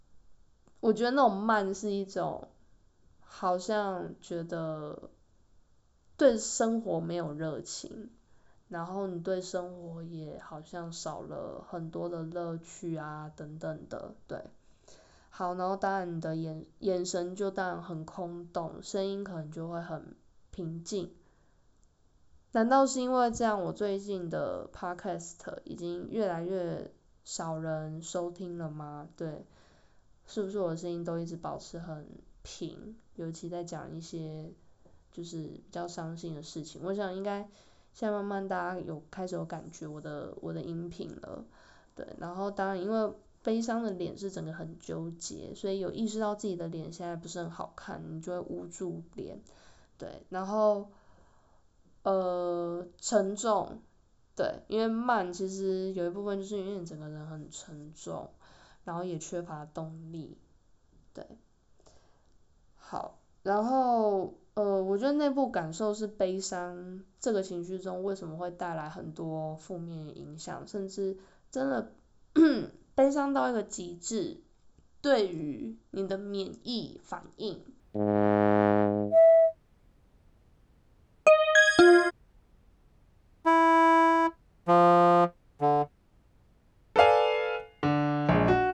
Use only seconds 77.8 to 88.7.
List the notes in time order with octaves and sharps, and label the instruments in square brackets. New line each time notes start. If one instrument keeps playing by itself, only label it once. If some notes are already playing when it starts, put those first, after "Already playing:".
[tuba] G#2
[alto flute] E5
[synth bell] D#5
G#6
F4
[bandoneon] E4
F3
D3
[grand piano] A4 B4 D5 F5 G#5
D3
A#1 G#3
F#4